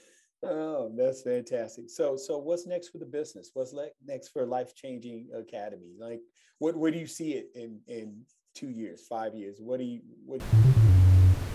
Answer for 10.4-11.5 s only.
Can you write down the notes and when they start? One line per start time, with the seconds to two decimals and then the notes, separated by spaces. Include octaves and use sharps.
10.52 A2
10.64 C3
10.76 A2
10.88 F#2